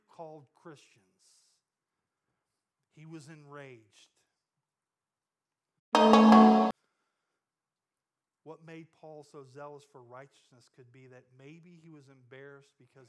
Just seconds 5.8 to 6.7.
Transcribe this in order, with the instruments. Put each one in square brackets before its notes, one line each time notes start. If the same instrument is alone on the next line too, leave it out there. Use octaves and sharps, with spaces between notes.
[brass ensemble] A3 [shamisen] D#4
[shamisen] C#4
F#3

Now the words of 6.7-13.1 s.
What made Paul so zealous for righteousness could be that maybe he was embarrassed because